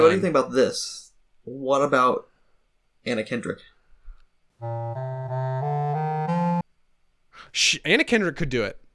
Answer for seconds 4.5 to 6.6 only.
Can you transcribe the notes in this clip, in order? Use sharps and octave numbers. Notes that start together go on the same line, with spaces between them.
A#2
C3
C3
D3
D#3
F3